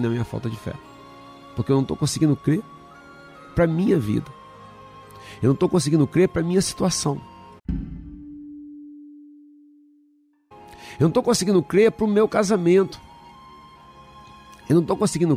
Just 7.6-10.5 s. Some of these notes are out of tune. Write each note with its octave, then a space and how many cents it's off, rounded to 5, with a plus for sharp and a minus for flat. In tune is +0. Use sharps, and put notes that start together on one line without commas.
D4 +0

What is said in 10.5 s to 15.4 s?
Eu não estou conseguindo crer para o meu casamento. Eu não estou conseguindo